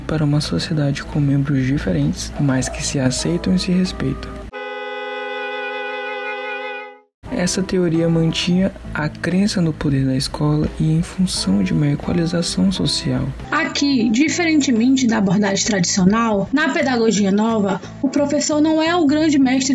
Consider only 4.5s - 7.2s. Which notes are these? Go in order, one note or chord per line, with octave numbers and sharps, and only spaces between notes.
C4 G#4 B4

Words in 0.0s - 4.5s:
para uma sociedade com membros diferentes, mas que se aceitam e se respeitam.